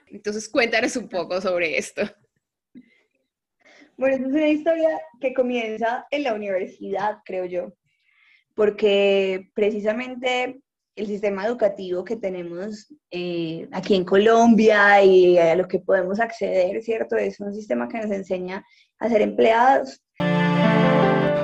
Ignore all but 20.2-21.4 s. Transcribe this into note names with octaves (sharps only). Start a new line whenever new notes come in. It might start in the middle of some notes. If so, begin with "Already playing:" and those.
Already playing: D3 F3 D4
A3
C4
G4
D4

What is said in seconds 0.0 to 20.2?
Entonces cuéntanos un poco sobre esto. Bueno, es una historia que comienza en la universidad, creo yo, porque precisamente el sistema educativo que tenemos aquí en Colombia y a lo que podemos acceder, ¿cierto? Es un sistema que nos enseña a ser empleados,